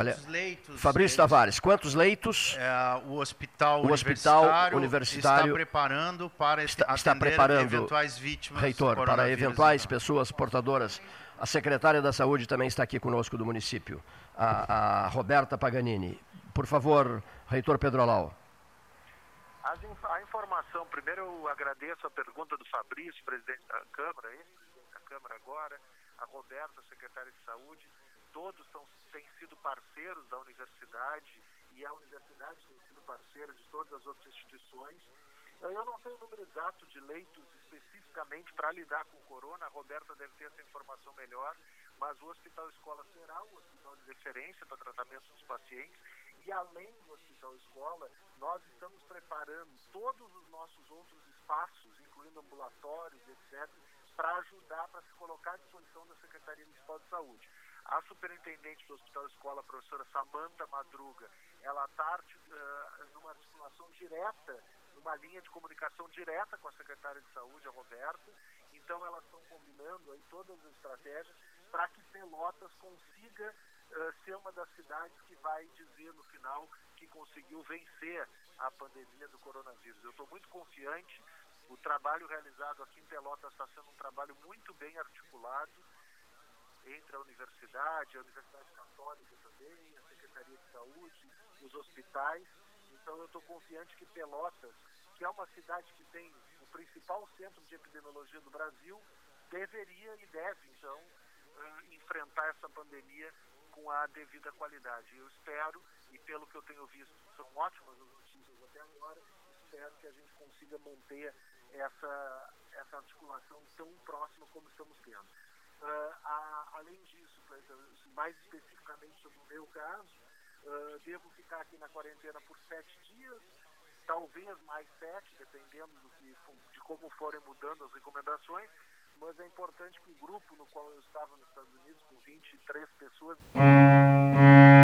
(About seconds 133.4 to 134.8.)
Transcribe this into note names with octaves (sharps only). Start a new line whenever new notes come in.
C#3
C#3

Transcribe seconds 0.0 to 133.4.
é- quantos leitos Fabrício eles- Tavares, quantos leitos É, o hospital, O hospital universitário, universitário está preparando para está, está preparando, eventuais vítimas reitor, para eventuais então. pessoas portadoras. A secretária da Saúde também está aqui conosco do município, a, a Roberta Paganini. Por favor, reitor Pedro Alau. Inf- a informação, primeiro eu agradeço a pergunta do Fabrício, presidente da Câmara, ex-presidente da Câmara agora, a Roberta, secretária de Saúde, todos são, têm sido parceiros da universidade e a universidade tem sido parceira de todas as outras instituições. Eu não sei o número exato de leitos especificamente para lidar com o corona, a Roberta deve ter essa informação melhor, mas o Hospital Escola será um hospital de referência para tratamento dos pacientes E além do hospital escola, nós estamos preparando todos os nossos outros espaços, incluindo ambulatórios, etc., para ajudar, para se colocar à disposição da Secretaria Municipal de Saúde. A superintendente do Hospital Escola, a professora Samanta Madruga, ela está uh, numa articulação direta, numa linha de comunicação direta com a secretária de Saúde, a Roberta. Então, elas estão combinando aí todas as estratégias para que Pelotas consiga uh, ser uma das cidades que vai dizer no final que conseguiu vencer a pandemia do coronavírus. Eu estou muito confiante. O trabalho realizado aqui em Pelotas está sendo um trabalho muito bem articulado entre a universidade, a Universidade Católica também, a Secretaria de Saúde, os hospitais. Então eu estou confiante que Pelotas, que é uma cidade que tem o principal centro de epidemiologia do Brasil, deveria e deve, então, uh, enfrentar essa pandemia com a devida qualidade. Eu espero, e pelo que eu tenho visto, são ótimas as notícias até agora, espero que a gente consiga manter essa, essa articulação tão próxima como estamos tendo. Uh, a, além disso, mais especificamente sobre o meu caso, uh, devo ficar aqui na quarentena por sete dias, talvez mais sete, dependendo do que, de como forem mudando as recomendações, mas é importante que o grupo no qual eu estava nos Estados Unidos, com 23 pessoas,